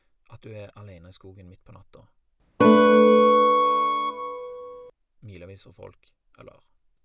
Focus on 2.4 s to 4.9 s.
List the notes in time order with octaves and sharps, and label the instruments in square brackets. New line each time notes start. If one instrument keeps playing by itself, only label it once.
[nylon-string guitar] A3 D4 [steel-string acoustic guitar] B4 [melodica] C#6